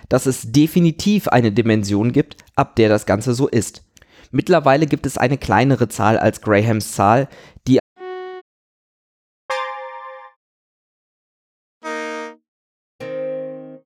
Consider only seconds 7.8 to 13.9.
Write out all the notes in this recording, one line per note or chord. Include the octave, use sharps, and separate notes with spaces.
F#4
C5 G#5 A#5 C6 D6 A6
A#3 D#4
D#3 C4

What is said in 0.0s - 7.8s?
dass es definitiv eine Dimension gibt, ab der das Ganze so ist. Mittlerweile gibt es eine kleinere Zahl als Grahams Zahl, die